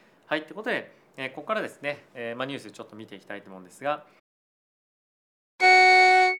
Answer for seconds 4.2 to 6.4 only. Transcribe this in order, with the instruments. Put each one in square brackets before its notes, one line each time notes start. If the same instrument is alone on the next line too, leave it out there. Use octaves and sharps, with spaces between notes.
[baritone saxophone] F#4 [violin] C#7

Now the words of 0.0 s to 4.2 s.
はい、ということで、えここからですね、えまあ、ニュースちょっと見ていきたいと思うんですが、